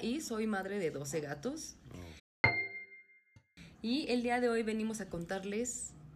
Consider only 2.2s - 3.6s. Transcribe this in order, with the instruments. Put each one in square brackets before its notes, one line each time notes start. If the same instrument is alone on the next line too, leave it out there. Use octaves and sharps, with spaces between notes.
[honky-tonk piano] C7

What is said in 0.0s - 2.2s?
Y soy madre de 12 gatos. Oh.